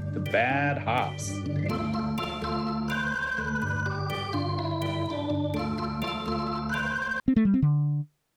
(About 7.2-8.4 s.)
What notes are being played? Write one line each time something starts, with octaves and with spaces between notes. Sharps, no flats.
C4
A3
G3
C4
D3